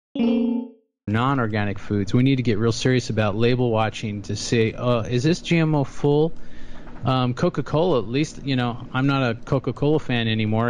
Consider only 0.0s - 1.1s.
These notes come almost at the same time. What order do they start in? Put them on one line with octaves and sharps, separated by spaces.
C#4 A#3 A4 C4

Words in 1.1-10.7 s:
non-organic foods. We need to get real serious about label watching to say, uh, is this GMO full? Um, Coca-Cola, at least, you know, I'm not a Coca-Cola fan anymore.